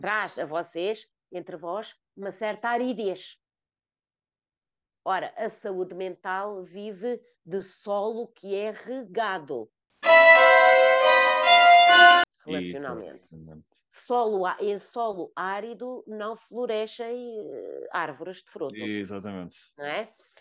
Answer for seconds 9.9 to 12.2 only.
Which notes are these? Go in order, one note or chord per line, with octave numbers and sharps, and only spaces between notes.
E5 B5
C5 F#5
D#5 B5
F5
F4 F#6